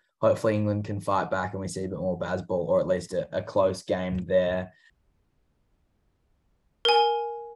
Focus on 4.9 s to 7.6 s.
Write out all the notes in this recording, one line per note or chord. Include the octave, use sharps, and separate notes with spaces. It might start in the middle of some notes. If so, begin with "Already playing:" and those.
A#4 G#5